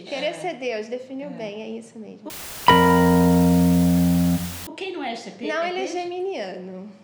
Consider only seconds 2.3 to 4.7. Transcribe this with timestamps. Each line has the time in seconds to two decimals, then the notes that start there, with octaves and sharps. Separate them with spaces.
2.68 F2 B2 A#4 B5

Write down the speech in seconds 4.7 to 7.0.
O quem não é ser peixe? Não, ele é geminiano.